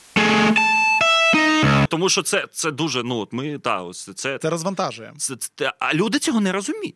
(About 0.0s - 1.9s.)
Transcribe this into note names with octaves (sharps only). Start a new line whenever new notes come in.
A3 G#4
A5
E5
D#4
C#2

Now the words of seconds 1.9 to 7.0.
тому що це, це дуже, ну, от ми, та, ось це, Це розвантажує. це, це, а люди цього не розуміють.